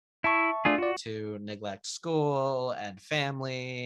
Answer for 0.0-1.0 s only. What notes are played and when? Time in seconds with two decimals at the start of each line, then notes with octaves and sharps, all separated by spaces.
0.24 E4 E5 A5 C#6
0.65 A3 D4 F4 G#4 D5
0.78 F4 F#4 D5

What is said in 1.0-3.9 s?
to neglect school and family,